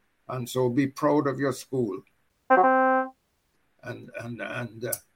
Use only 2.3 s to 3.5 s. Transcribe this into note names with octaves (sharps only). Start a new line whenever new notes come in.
C4
F#3
C4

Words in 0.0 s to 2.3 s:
And so be proud of your school